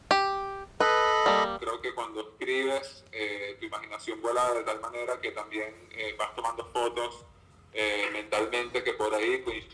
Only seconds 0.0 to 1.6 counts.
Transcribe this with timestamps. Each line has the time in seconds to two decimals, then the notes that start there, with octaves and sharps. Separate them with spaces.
0.11 G4
0.80 A4 B4 D#5 B5
1.26 G3 A#3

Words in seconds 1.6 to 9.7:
Creo que cuando escribes, eh, tu imaginación vuela de tal manera que también eh, vas tomando fotos eh, mentalmente que por ahí